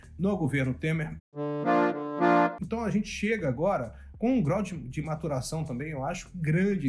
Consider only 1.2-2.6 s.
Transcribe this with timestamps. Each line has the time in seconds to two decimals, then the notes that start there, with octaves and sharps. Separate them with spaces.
1.35 D3
1.63 F3 A#3 D4 F4
1.91 D3
2.18 F3 A#3 D4 F4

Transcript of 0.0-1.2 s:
no governo Temer.